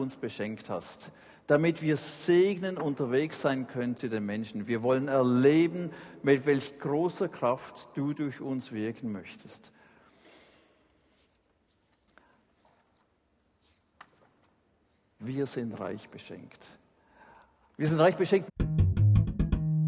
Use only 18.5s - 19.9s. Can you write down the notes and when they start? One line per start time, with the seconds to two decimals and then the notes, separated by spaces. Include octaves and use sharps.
18.60 D#3
18.78 F#2
18.97 G#2
19.15 E3
19.27 F#3
19.39 E3
19.52 D#3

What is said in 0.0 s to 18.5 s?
uns beschenkt hast damit wir segnen unterwegs sein können zu den Menschen. Wir wollen erleben, mit welch großer Kraft du durch uns wirken möchtest. Wir sind reich beschenkt. Wir sind reich beschenkt